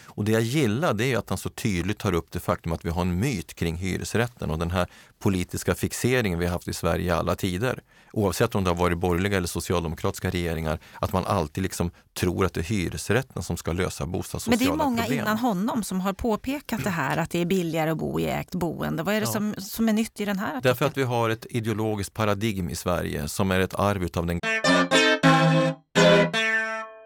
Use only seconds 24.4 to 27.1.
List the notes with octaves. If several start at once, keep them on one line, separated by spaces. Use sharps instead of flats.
A3
F2 C4 D5
C4 D#4 A4
D#3 C4
E2 G3 B4
A3